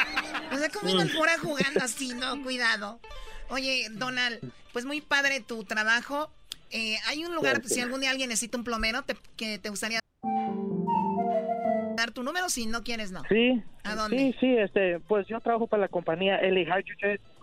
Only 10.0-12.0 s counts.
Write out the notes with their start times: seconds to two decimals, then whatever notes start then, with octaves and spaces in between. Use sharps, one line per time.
10.23 A3 G5
10.47 G3
10.71 F3
10.87 A#5
10.93 G3 A5
11.17 A#3 F5
11.33 E5
11.48 F5
11.58 F5
11.64 A3 E5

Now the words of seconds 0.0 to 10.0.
O sea, ¿cómo el Fora jugando así? No, cuidado. Oye, Donald, pues muy padre tu trabajo. Eh, hay un lugar, si algún día alguien necesita un plomero, te, que te gustaría